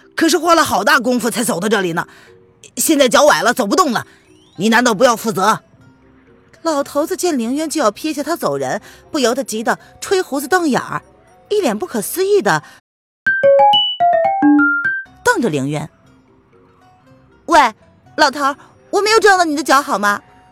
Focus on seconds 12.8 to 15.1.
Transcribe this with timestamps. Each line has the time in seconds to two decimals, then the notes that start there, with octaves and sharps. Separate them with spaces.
13.26 G6
13.43 C#5
13.59 G#5
13.73 F#7
14.00 F5
14.13 E5
14.25 G5
14.42 D4
14.59 F6
14.85 G6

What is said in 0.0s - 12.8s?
可是花了好大功夫才走到这里呢。现在脚崴了，走不动了，你难道不要负责？老头子见凌渊就要撇下他走人，不由得急得吹胡子瞪眼儿，一脸不可思议的